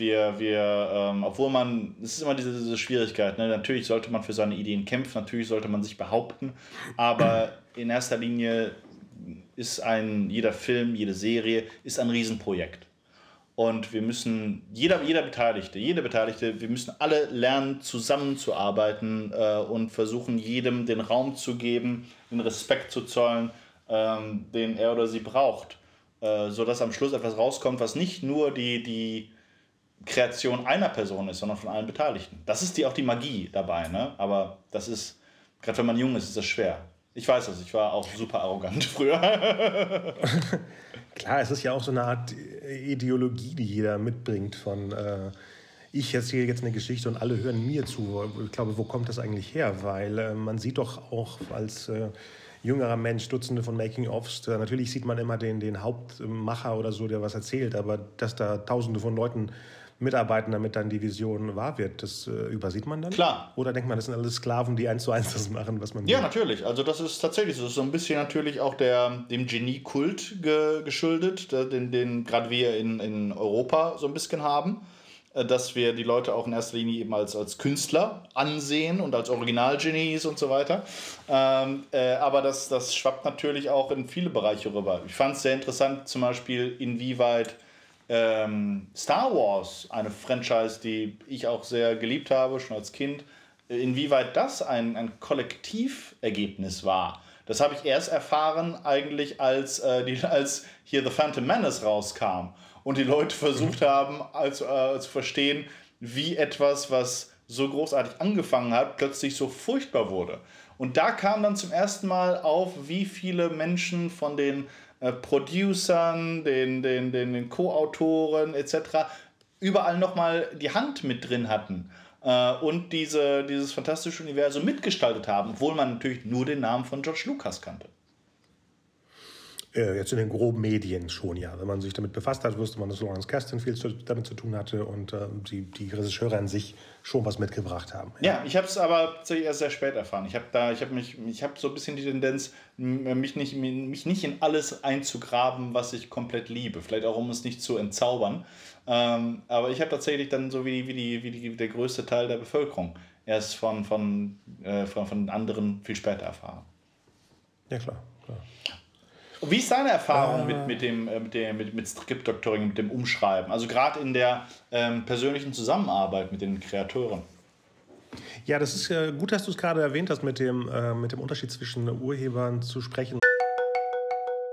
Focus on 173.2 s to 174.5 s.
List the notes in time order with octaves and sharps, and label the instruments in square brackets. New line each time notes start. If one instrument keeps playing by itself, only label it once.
[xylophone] B4 F#6 A6
F#5
B4
F#5
B4
F#5
B4